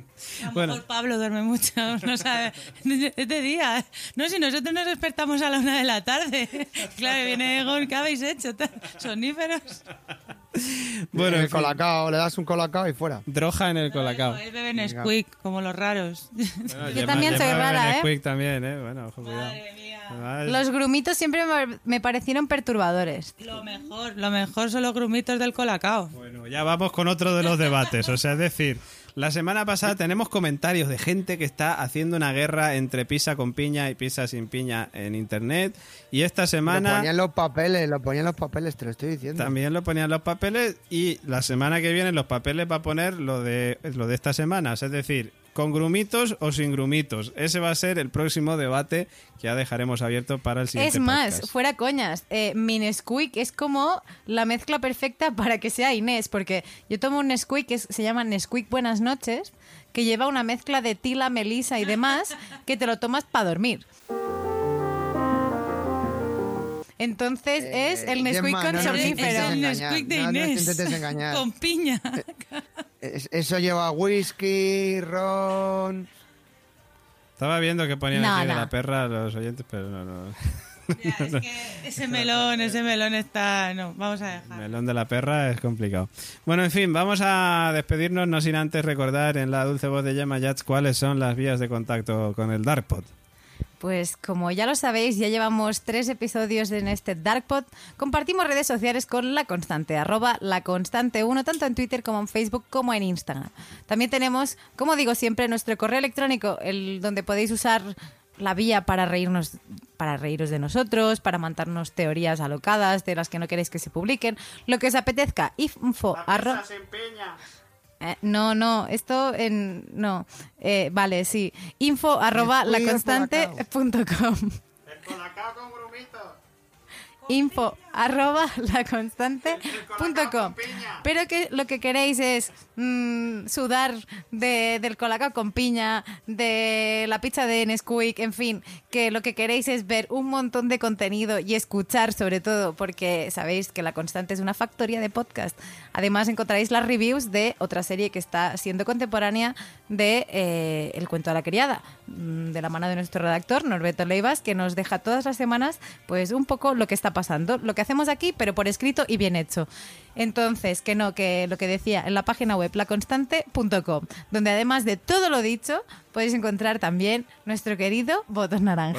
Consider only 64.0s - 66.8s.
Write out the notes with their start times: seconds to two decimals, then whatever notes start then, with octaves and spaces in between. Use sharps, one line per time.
64.10 A#3 G4
64.26 F2
64.44 G4 A4
64.62 D3
64.79 F2 G4
64.98 F2
65.15 C4 D#4
65.32 A#2
65.50 A#3 D4
65.67 F2
65.85 C4 G4
66.03 A#2
66.20 D4 A#4
66.38 G3
66.56 D#3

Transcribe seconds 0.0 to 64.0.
A lo Bueno. mejor Pablo duerme mucho, no sabe. Es de día. No, si nosotros nos despertamos a la una de la tarde. Claro, viene Egon, ¿qué habéis hecho? Soníferos. Bueno, el en colacao, le das un colacao y fuera. droja en el colacao. Él bebe Nesquik, como los raros. Bueno, Yo también soy rara, ¿eh? También, ¿eh? Bueno, ojo, cuidado. Madre mía. Los grumitos siempre me- me parecieron perturbadores. Lo mejor, lo mejor son los grumitos del colacao. Bueno, ya vamos con otro de los debates. O sea, es decir, la semana pasada tenemos comentarios de gente que está haciendo una guerra entre pizza con piña y pizza sin piña en internet. Y esta Lo semana ponían los papeles, lo ponían los papeles, te lo estoy diciendo. también lo ponían los papeles. Y la semana que viene los papeles va a poner lo de, lo de esta semana. Es decir, con grumitos o sin grumitos. Ese va a ser el próximo debate que ya dejaremos abierto para el siguiente Es más, podcast. fuera coñas, eh, mi Nesquik es como la mezcla perfecta para que sea Inés, porque yo tomo un Nesquik que se llama Nesquik Buenas noches, que lleva una mezcla de tila, melisa y demás, que te lo tomas para dormir.